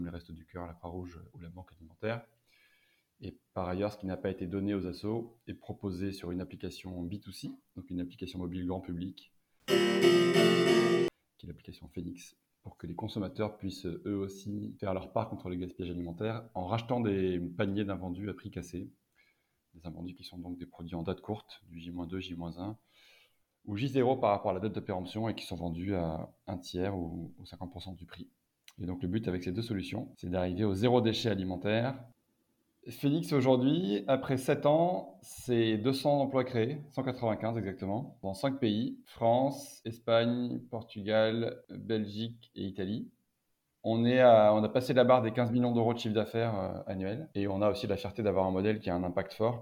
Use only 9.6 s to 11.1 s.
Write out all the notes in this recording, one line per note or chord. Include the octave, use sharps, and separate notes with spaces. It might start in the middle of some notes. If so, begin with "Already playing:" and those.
A#2 G3 C4
C3 F3 C4
C3 F3 A3 D4
C3 F3 A#3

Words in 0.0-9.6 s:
les Restos du Cœur, la Croix-Rouge ou la Banque alimentaire. Et par ailleurs, ce qui n'a pas été donné aux assos est proposé sur une application B2C, donc une application mobile grand public,